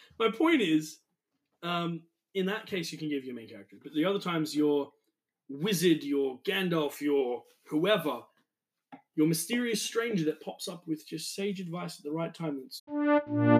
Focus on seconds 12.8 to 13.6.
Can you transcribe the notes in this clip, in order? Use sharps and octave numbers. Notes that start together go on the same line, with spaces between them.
D4
A#2 D4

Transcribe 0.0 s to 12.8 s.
my point is, um, in that case, you can give your main character, but the other times, your wizard, your Gandalf, your whoever, your mysterious stranger that pops up with just sage advice at the right time that